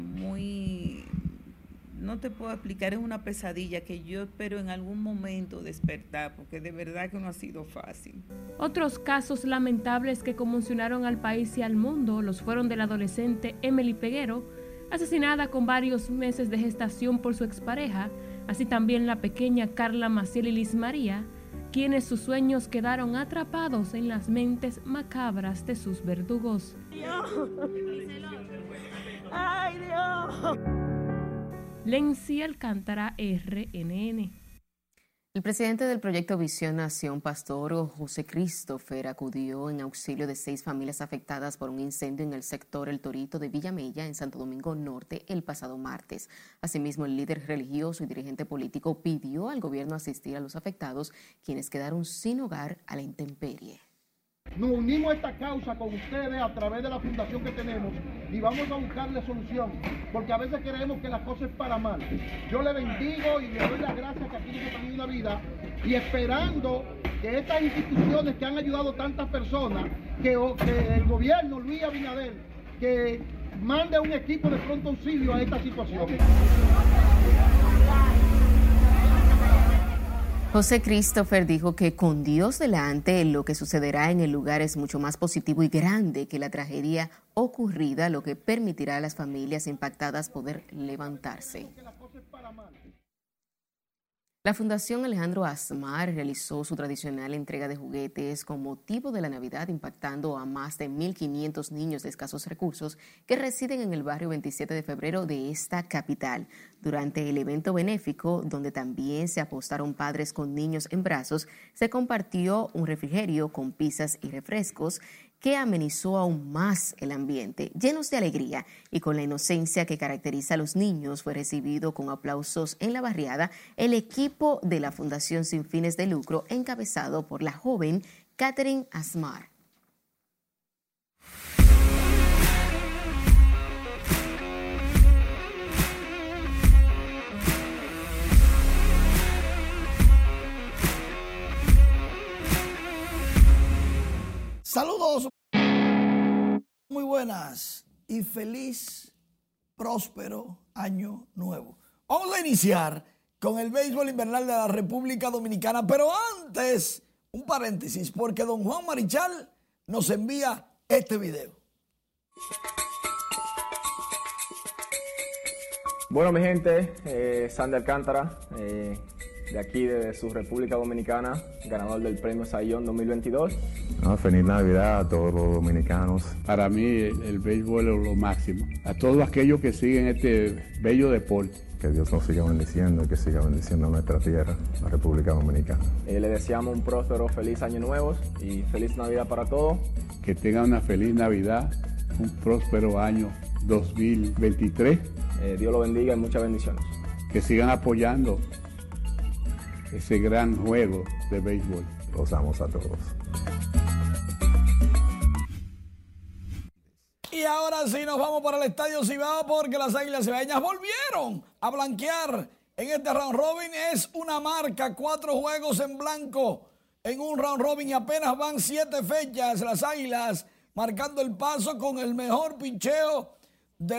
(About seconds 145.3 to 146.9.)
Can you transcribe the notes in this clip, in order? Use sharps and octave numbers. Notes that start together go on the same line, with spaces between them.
G#3 B3 C#4 G#4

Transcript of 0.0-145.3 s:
muy no te puedo explicar, es una pesadilla que yo espero en algún momento despertar, porque de verdad que no ha sido fácil. Otros casos lamentables que conmocionaron al país y al mundo los fueron del adolescente Emily Peguero, asesinada con varios meses de gestación por su expareja, así también la pequeña Carla Maciel y Liz María, quienes sus sueños quedaron atrapados en las mentes macabras de sus verdugos. Dios. ¡Ay, Dios! Lency Alcántara, RNN. El presidente del proyecto Visión Nación, Pastor José Christopher, acudió en auxilio de seis familias afectadas por un incendio en el sector El Torito de Villamella, en Santo Domingo Norte, el pasado martes. Asimismo, el líder religioso y dirigente político pidió al gobierno asistir a los afectados, quienes quedaron sin hogar a la intemperie. Nos unimos a esta causa con ustedes a través de la fundación que tenemos y vamos a buscarle solución, porque a veces creemos que la cosa es para mal. Yo le bendigo y le doy las gracias que aquí nos ha tenido una vida y esperando que estas instituciones que han ayudado tantas personas, que, que el gobierno, Luis Abinader, que mande un equipo de pronto auxilio a esta situación. José Christopher dijo que con Dios delante lo que sucederá en el lugar es mucho más positivo y grande que la tragedia ocurrida, lo que permitirá a las familias impactadas poder levantarse. La Fundación Alejandro Asmar realizó su tradicional entrega de juguetes con motivo de la Navidad, impactando a más de 1.500 niños de escasos recursos que residen en el barrio 27 de febrero de esta capital. Durante el evento benéfico, donde también se apostaron padres con niños en brazos, se compartió un refrigerio con pizzas y refrescos que amenizó aún más el ambiente. Llenos de alegría y con la inocencia que caracteriza a los niños, fue recibido con aplausos en la barriada el equipo de la Fundación Sin Fines de Lucro, encabezado por la joven Catherine Asmar. Saludos